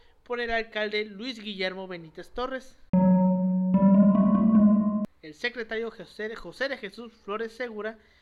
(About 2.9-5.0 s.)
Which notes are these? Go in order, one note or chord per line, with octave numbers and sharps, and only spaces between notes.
F#3
G3
G#3
A3
A3
G#3